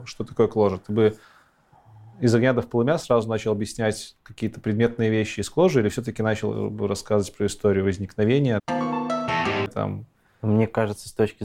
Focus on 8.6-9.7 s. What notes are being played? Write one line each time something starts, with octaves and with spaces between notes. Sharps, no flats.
D#3 F3 A#3 B3
C#6
A5
E5
E2 A3
G#2 G3 G4